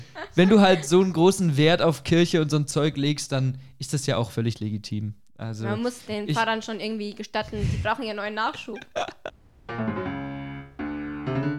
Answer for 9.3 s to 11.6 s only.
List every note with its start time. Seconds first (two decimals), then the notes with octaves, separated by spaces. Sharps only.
9.69 A#2 A#3
9.78 A2 A3
9.87 G#2 G#3
9.96 F#2 F#3
10.05 C#2 C#3
10.79 D2 D3
11.27 C3
11.35 C#3
11.43 D3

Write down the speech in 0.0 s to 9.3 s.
Wenn du halt so einen großen Wert auf Kirche und so ein Zeug legst, dann ist das ja auch völlig legitim. Also, Man muss den ich- Pfarrern schon irgendwie gestatten, die brauchen ja neuen Nachschub.